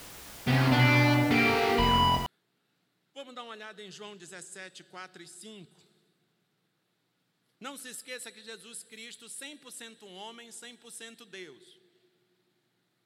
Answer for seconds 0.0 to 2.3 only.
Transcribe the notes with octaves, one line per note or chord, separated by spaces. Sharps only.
C3 B3 C#4
B2 D4
A#3 G4 A4
F1 B5